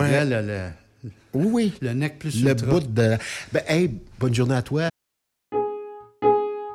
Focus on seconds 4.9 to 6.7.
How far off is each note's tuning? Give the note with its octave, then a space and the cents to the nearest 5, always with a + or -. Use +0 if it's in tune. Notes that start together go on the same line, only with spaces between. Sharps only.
G#4 +0
G#4 +0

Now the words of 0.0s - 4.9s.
anglais, le, le, oui, oui. Le nec plus Le ultra. bout de. Ben, hey, bonne journée à toi.